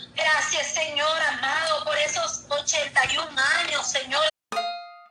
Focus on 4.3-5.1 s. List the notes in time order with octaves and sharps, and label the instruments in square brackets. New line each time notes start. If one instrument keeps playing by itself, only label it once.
[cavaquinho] F5 D#6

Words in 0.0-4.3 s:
Gracias, Señor amado, por esos 81 años, Señor,